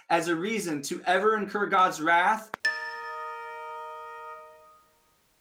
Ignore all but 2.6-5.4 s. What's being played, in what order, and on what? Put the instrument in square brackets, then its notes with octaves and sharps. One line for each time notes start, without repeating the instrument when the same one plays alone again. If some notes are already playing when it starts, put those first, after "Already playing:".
[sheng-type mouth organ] A#4 D#5 [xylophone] A6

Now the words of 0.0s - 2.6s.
as a reason to ever incur God's wrath,